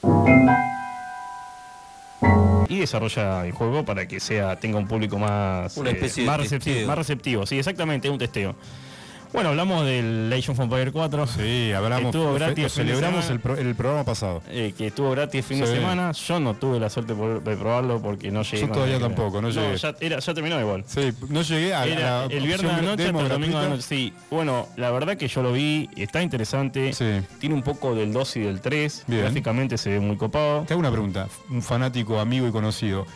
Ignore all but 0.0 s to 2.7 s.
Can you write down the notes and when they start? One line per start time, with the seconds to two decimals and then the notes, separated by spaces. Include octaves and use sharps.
0.03 G2 A#2 C#3 E3
0.25 E1 C3 B4 E5 C7 D#7
0.46 F#5 G5 B5 G6
2.22 F#1 A2 G#3 A#5 C#6 B6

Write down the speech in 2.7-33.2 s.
y desarrolla el juego para que sea tenga un público más, Una eh, de más, receptivo, más receptivo. Sí, exactamente, un testeo. Bueno, hablamos del Age of Empires 4. Sí, hablamos. Estuvo gratis celebramos el, pro- el programa pasado. Eh, que estuvo gratis fin de semana. Yo no tuve la suerte por- de probarlo porque no llegué. Yo todavía tampoco, no llegué. ya, era, ya terminó igual. Sí, no llegué a, Era a la el viernes de la noche hasta el domingo de noche. Sí, bueno, la verdad que yo lo vi, está interesante. Sí. Tiene un poco del 2 y del 3. Bien. Gráficamente se ve muy copado. Te hago una pregunta. Un fanático, amigo y conocido.